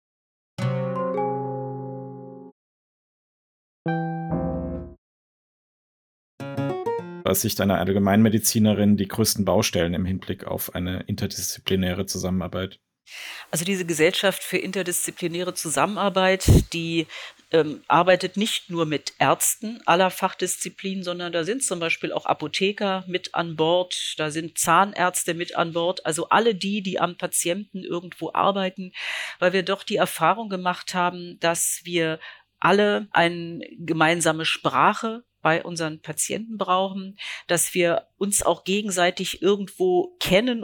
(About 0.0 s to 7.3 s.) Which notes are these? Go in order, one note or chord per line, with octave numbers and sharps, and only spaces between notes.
C3 F#3
C5 C6
G#4 G#5
E3 G5
D#1 A#1 C4
C#3
C#3
F#4
A#4
F3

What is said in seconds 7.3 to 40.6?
aus Sicht einer Allgemeinmedizinerin, die größten Baustellen im Hinblick auf eine interdisziplinäre Zusammenarbeit? Also diese Gesellschaft für interdisziplinäre Zusammenarbeit, die ähm, arbeitet nicht nur mit Ärzten aller Fachdisziplinen, sondern da sind zum Beispiel auch Apotheker mit an Bord, da sind Zahnärzte mit an Bord, also alle die, die am Patienten irgendwo arbeiten, weil wir doch die Erfahrung gemacht haben, dass wir alle eine gemeinsame Sprache bei unseren Patienten brauchen, dass wir uns auch gegenseitig irgendwo kennen